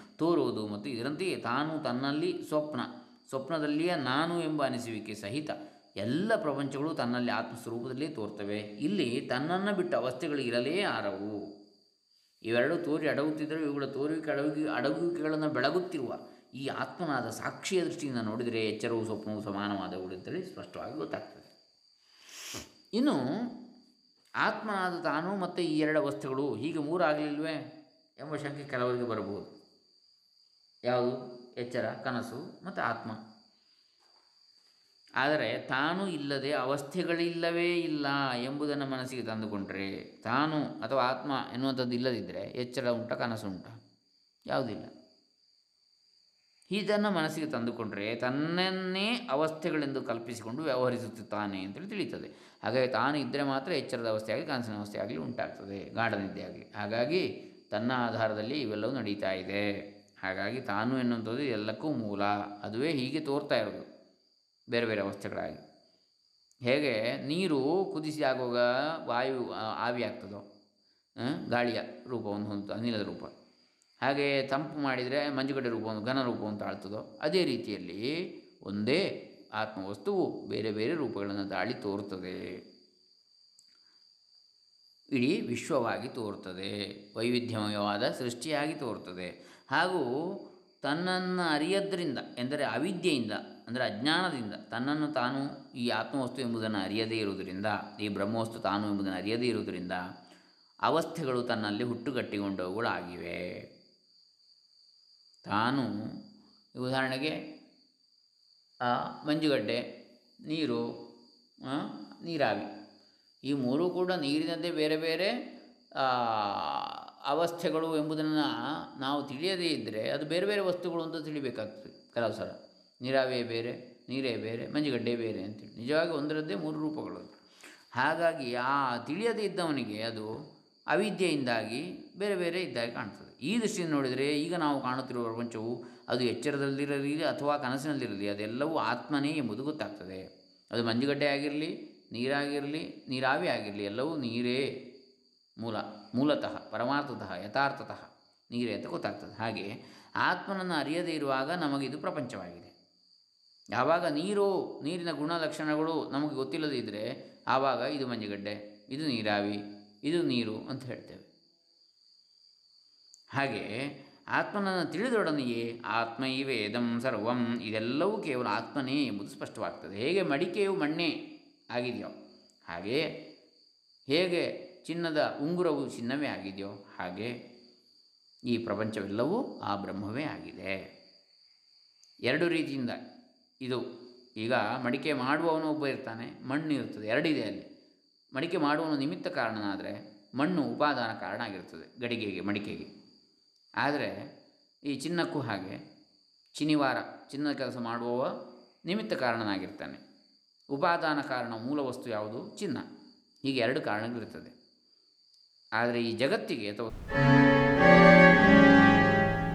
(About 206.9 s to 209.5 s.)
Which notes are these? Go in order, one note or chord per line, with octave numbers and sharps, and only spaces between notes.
C#3 B3 C#4 A4
F3 B3 D4 G4 C#5
G#2 E3 F#3 C#4 G4 G#4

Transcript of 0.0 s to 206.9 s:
ತೋರುವುದು ಮತ್ತು ಇದರಂತೆಯೇ ತಾನು ತನ್ನಲ್ಲಿ ಸ್ವಪ್ನ, ಸ್ವಪ್ನದಲ್ಲಿಯೇ ನಾನು ಎಂಬ ಅನಿಸುವಿಕೆ ಸಹಿತ ಎಲ್ಲ ಪ್ರಪಂಚಗಳು ತನ್ನಲ್ಲಿ ಆತ್ಮಸ್ವರೂಪದಲ್ಲೇ ತೋರ್ತವೆ. ಇಲ್ಲಿ ತನ್ನನ್ನು ಬಿಟ್ಟ ಅವಸ್ಥೆಗಳು ಇರಲೇ ಆರವು. ಇವೆರಡು ತೋರಿ ಅಡಗುತ್ತಿದ್ದರೆ ಇವುಗಳ ತೋರಿಕೆ ಅಡಗಿ ಅಡಗುವಿಕೆಗಳನ್ನು ಬೆಳಗುತ್ತಿರುವ ಈ ಆತ್ಮನಾದ ಸಾಕ್ಷಿಯ ದೃಷ್ಟಿಯಿಂದ ನೋಡಿದರೆ ಎಚ್ಚರವು ಸ್ವಪ್ನವು ಸಮಾನವಾದವುಗಳು ಅಂತೇಳಿ ಸ್ಪಷ್ಟವಾಗಿ ಗೊತ್ತಾಗ್ತದೆ. ಇನ್ನು ಆತ್ಮನಾದ ತಾನು ಮತ್ತು ಈ ಎರಡು ವಸ್ತುಗಳು ಹೀಗೆ ಮೂರಾಗಲಿಲ್ವೇ ಎಂಬ ಶಂಕೆ ಕೆಲವರಿಗೆ ಬರಬಹುದು. ಯಾವುದು? ಎಚ್ಚರ, ಕನಸು ಮತ್ತು ಆತ್ಮ. ಆದರೆ ತಾನು ಇಲ್ಲದೆ ಅವಸ್ಥೆಗಳಿಲ್ಲವೇ ಇಲ್ಲ ಎಂಬುದನ್ನು ಮನಸ್ಸಿಗೆ ತಂದುಕೊಂಡ್ರೆ ತಾನು ಅಥವಾ ಆತ್ಮ ಎನ್ನುವಂಥದ್ದು ಇಲ್ಲದಿದ್ದರೆ ಎಚ್ಚರ ಉಂಟ, ಕನಸು ಉಂಟ? ಯಾವುದಿಲ್ಲ. ಇದನ್ನು ಮನಸ್ಸಿಗೆ ತಂದುಕೊಂಡ್ರೆ ತನ್ನನ್ನೇ ಅವಸ್ಥೆಗಳೆಂದು ಕಲ್ಪಿಸಿಕೊಂಡು ವ್ಯವಹರಿಸುತ್ತಾನೆ ಅಂತೇಳಿ ತಿಳಿಯುತ್ತದೆ. ಹಾಗಾಗಿ ತಾನು ಇದ್ದರೆ ಮಾತ್ರ ಎಚ್ಚರದ ಅವಸ್ಥೆ ಆಗಲಿ ಕನಸಿನ ಅವಸ್ಥೆಯಾಗಲಿ ಉಂಟಾಗ್ತದೆ ಗಾಢ ನಿದ್ದೆ ಆಗಲಿ. ಹಾಗಾಗಿ ತನ್ನ ಆಧಾರದಲ್ಲಿ ಇವೆಲ್ಲವೂ ನಡೀತಾ ಇದೆ. ಹಾಗಾಗಿ ತಾನು ಎನ್ನುವಂಥದ್ದು ಎಲ್ಲಕ್ಕೂ ಮೂಲ. ಅದುವೇ ಹೀಗೆ ತೋರ್ತಾ ಇರೋದು. ಬೇರೆ ಬೇರೆ ಅವಸ್ಥೆಗಳಾಗಿ ಹೇಗೆ? ನೀರು ಕುದಿಸಿ ಆಗುವಾಗ ವಾಯು ಆವಿ ಆಗ್ತದೋ? ಗಾಳಿಯ ರೂಪವನ್ನು ಹೊಂದು ಅನಿಲದ ರೂಪ. ಹಾಗೆ ತಂಪು ಮಾಡಿದರೆ ಮಂಜುಗಡ್ಡೆ ರೂಪವನ್ನು, ಘನ ರೂಪವನ್ನು ತಾಳ್ತದೋ? ಅದೇ ರೀತಿಯಲ್ಲಿ ಒಂದೇ ಆತ್ಮವಸ್ತುವು ಬೇರೆ ಬೇರೆ ರೂಪಗಳನ್ನು ದಾಳಿ ತೋರ್ತದೆ ಇಡೀ ವಿಶ್ವವಾಗಿ ತೋರ್ತದೆ ವೈವಿಧ್ಯಮಯವಾದ ಸೃಷ್ಟಿಯಾಗಿ ತೋರ್ತದೆ ಹಾಗೂ ತನ್ನನ್ನು ಅರಿಯದ್ರಿಂದ, ಎಂದರೆ ಅವಿದ್ಯೆಯಿಂದ ಅಂದರೆ ಅಜ್ಞಾನದಿಂದ ತನ್ನನ್ನು ತಾನು ಈ ಆತ್ಮವಸ್ತು ಎಂಬುದನ್ನು ಅರಿಯದೇ ಇರುವುದರಿಂದ, ಈ ಬ್ರಹ್ಮವಸ್ತು ತಾನು ಎಂಬುದನ್ನು ಅರಿಯದೇ ಇರುವುದರಿಂದ ಅವಸ್ಥೆಗಳು ತನ್ನಲ್ಲಿ ಹುಟ್ಟುಗಟ್ಟಿಕೊಂಡವುಗಳಾಗಿವೆ ತಾನು ಉದಾಹರಣೆಗೆ ಮಂಜುಗಡ್ಡೆ, ನೀರು ನೀರಾವಿ, ಈ ಮೂರೂ ಕೂಡ ನೀರಿನಂತೆ ಬೇರೆ ಬೇರೆ ಅವಸ್ಥೆಗಳು ಎಂಬುದನ್ನು ನಾವು ತಿಳಿಯದೇ ಇದ್ದರೆ ಅದು ಬೇರೆ ಬೇರೆ ವಸ್ತುಗಳು ಅಂತ ತಿಳಿಬೇಕಾಗ್ತದೆ ಕೆಲವು ನೀರಾವಿಯೇ ಬೇರೆ, ನೀರೇ ಬೇರೆ, ಮಂಜುಗಡ್ಡೆ ಬೇರೆ ಅಂತೇಳಿ ನಿಜವಾಗಿ ಒಂದರದ್ದೇ ಮೂರು ರೂಪಗಳು ಹಾಗಾಗಿ ಆ ತಿಳಿಯದೇ ಇದ್ದವನಿಗೆ ಅದು ಅವಿದ್ಯೆಯಿಂದಾಗಿ ಬೇರೆ ಬೇರೆ ಇದ್ದಾಗಿ ಕಾಣ್ತದೆ. ಈ ದೃಷ್ಟಿಯಿಂದ ನೋಡಿದರೆ ಈಗ ನಾವು ಕಾಣುತ್ತಿರುವ ಪ್ರಪಂಚವು ಅದು ಎಚ್ಚರದಲ್ಲಿರಲಿ ಅಥವಾ ಕನಸಿನಲ್ಲಿರಲಿ, ಅದೆಲ್ಲವೂ ಆತ್ಮನೇ ಎಂಬುದು ಗೊತ್ತಾಗ್ತದೆ. ಅದು ಮಂಜುಗಡ್ಡೆ ಆಗಿರಲಿ, ನೀರಾಗಿರಲಿ, ನೀರಾವಿ ಆಗಿರಲಿ, ಎಲ್ಲವೂ ನೀರೇ ಮೂಲ, ಮೂಲತಃ, ಪರಮಾರ್ಥತಃ, ಯಥಾರ್ಥತಃ ನೀರೇ ಅಂತ ಗೊತ್ತಾಗ್ತದೆ. ಹಾಗೆ ಆತ್ಮನನ್ನು ಅರಿಯದೇ ಇರುವಾಗ ನಮಗಿದು ಪ್ರಪಂಚವಾಗಿದೆ. ಯಾವಾಗ ನೀರು, ನೀರಿನ ಗುಣಲಕ್ಷಣಗಳು ನಮಗೆ ಗೊತ್ತಿಲ್ಲದಿದ್ದರೆ ಆವಾಗ ಇದು ಮಂಜುಗಡ್ಡೆ, ಇದು ನೀರಾವಿ, ಇದು ನೀರು ಅಂತ ಹೇಳ್ತೇವೆ. ಹಾಗೆ ಆತ್ಮನನ್ನು ತಿಳಿದೊಡನೆಯೇ ಆತ್ಮೈವೇದಂ ಸರ್ವಂ ಇದೆಲ್ಲವೂ ಕೇವಲ ಆತ್ಮನೇ ಎಂಬುದು ಸ್ಪಷ್ಟವಾಗ್ತದೆ. ಹೇಗೆ ಮಡಿಕೆಯು ಮಣ್ಣೆ ಆಗಿದೆಯೋ, ಹಾಗೆ ಹೇಗೆ ಚಿನ್ನದ ಉಂಗುರವು ಚಿನ್ನವೇ ಆಗಿದೆಯೋ, ಹಾಗೆ ಈ ಪ್ರಪಂಚವೆಲ್ಲವೂ ಆ ಬ್ರಹ್ಮವೇ ಆಗಿದೆ. ಎರಡು ರೀತಿಯಿಂದ ಇದು, ಈಗ ಮಡಿಕೆ ಮಾಡುವವನು ಒಬ್ಬ ಇರ್ತಾನೆ, ಮಣ್ಣು ಇರ್ತದೆ, ಎರಡಿದೆ ಅಲ್ಲಿ. ಮಡಿಕೆ ಮಾಡುವವನು ನಿಮಿತ್ತ ಕಾರಣನಾದರೆ ಮಣ್ಣು ಉಪಾದಾನ ಕಾರಣ ಆಗಿರ್ತದೆ, ಗಡಿಗೆಗೆ, ಮಡಿಕೆಗೆ. ಆದರೆ ಈ ಚಿನ್ನಕ್ಕೂ ಹಾಗೆ, ಚಿನಿವಾರ, ಚಿನ್ನದ ಕೆಲಸ ಮಾಡುವವ ನಿಮಿತ್ತ ಕಾರಣನಾಗಿರ್ತಾನೆ. ಉಪಾದಾನ ಕಾರಣ ಮೂಲ ವಸ್ತು ಯಾವುದು? ಚಿನ್ನ. ಹೀಗೆ ಎರಡು ಕಾರಣಗಳಿರ್ತದೆ. ಆದರೆ ಈ ಜಗತ್ತಿಗೆ ಅಥವಾ